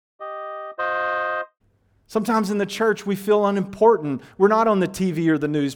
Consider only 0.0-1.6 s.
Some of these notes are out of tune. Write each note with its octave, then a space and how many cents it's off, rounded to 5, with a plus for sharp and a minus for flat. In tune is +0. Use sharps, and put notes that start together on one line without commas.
G4 +0 D#5 +0
F4 +35 C5 +0 D#5 +0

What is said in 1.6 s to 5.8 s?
Sometimes in the church, we feel unimportant. We're not on the TV or the news.